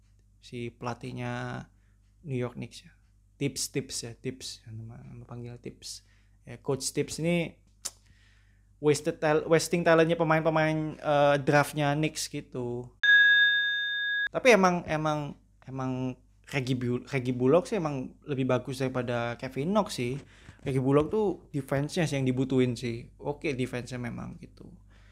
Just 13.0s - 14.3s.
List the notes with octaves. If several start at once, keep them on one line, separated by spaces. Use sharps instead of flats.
G#6